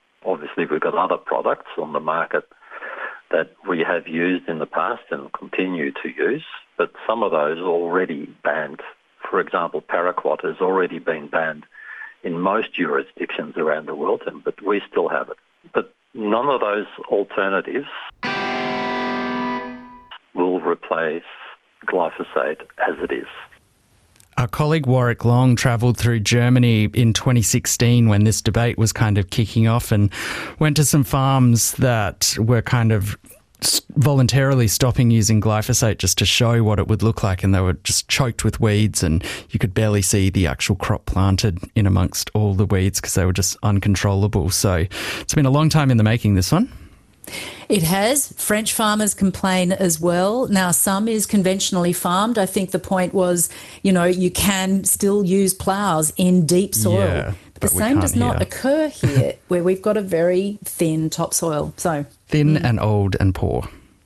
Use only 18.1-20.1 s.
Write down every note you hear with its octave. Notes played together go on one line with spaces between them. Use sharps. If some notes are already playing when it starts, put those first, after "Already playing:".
B3 G4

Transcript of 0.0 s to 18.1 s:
obviously, we've got other products on the market that we have used in the past and continue to use, but some of those are already banned. For example, paraquat has already been banned in most jurisdictions around the world, but we still have it. But none of those alternatives